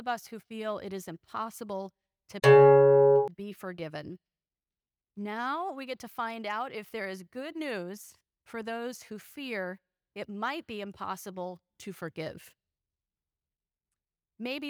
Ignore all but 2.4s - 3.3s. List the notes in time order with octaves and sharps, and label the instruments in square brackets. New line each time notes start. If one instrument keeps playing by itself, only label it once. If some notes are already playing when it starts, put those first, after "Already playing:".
[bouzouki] C#3